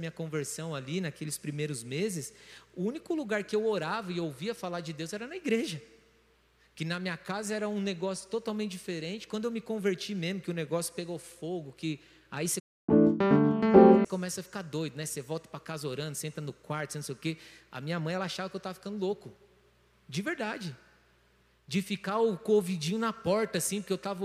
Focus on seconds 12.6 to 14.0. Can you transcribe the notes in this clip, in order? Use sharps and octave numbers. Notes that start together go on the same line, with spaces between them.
E3 A3 D4
G3
D3 A3
A3
F#3 G3 A3 C4 G4